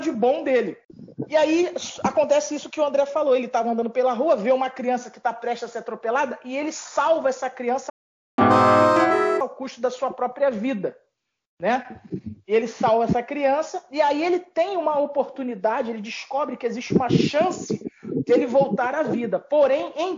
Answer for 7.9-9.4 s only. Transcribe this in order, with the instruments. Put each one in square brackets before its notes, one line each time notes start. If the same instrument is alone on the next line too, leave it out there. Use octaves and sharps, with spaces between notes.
[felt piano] G#2 B2 [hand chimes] E5 G5 D6
[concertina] D#4 C5 D#5 [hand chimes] F#5 E6
[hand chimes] F4
[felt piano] E4 F#5
[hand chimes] F#4 G#4 [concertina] E5